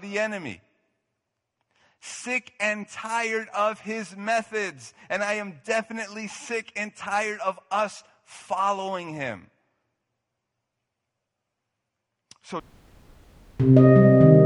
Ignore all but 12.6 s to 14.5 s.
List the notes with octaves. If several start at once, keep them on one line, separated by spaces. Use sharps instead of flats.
C3
D#5
G3
D#3